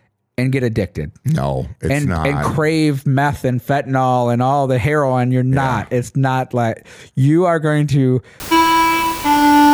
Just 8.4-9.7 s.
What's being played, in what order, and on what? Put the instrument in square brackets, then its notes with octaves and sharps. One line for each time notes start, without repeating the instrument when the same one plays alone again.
[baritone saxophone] E4
D4